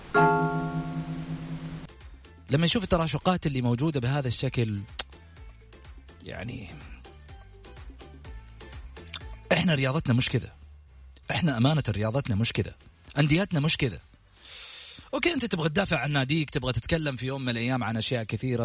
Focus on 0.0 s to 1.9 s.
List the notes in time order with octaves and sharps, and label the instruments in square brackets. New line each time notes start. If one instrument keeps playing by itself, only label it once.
[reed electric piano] D#3 E3 C4 [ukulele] G#4 A5 [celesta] F5 C#6 F6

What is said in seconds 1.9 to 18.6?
لما يشوف التراشقات اللي موجودة بهذا الشكل يعني إحنا رياضتنا مش كذا. إحنا أمانة رياضتنا مش كذا. انديتنا مش كذا. okay أنت تبغى تدافع عن ناديك تبغى تتكلم في يوم من الأيام عن أشياء كثيرة